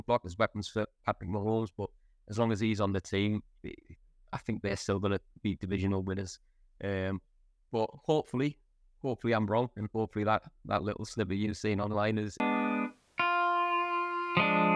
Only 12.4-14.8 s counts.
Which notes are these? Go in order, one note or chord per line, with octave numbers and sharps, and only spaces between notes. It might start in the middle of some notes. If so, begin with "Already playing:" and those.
Already playing: G#3 B3 D4
F4
F3 G#3 D4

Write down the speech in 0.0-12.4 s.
block as weapons for Patrick Mahomes. But as long as he's on the team, I think they're still going to be divisional winners. Um, but hopefully, hopefully I'm wrong, and hopefully that that little snippet you've seen online is